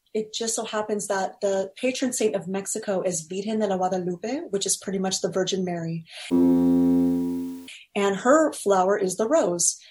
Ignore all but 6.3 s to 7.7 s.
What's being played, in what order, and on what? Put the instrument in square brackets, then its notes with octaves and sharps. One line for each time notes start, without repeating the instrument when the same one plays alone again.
[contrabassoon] F2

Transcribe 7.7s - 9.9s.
And her flower is the rose.